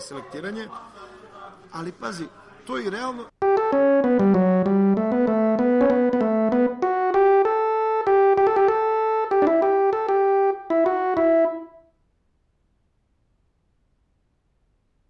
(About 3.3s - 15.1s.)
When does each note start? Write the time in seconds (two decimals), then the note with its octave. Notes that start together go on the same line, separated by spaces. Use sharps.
3.42 G4
3.57 A4
3.72 C#4
4.04 B3
4.19 G3
4.34 F#3
4.66 G3
4.97 A3
5.12 B3
5.27 A3
5.59 B3
5.81 C#4
5.90 B3
6.13 B3
6.21 A3
6.52 B3
6.82 F#4
7.14 G4
7.45 A4
8.07 G4
8.38 G4
8.47 A4
8.56 G4
8.68 A4
9.31 G4
9.42 D4
9.47 E4
9.62 G4
9.93 A4
10.09 G4
10.70 E4
10.86 F#4
11.17 E4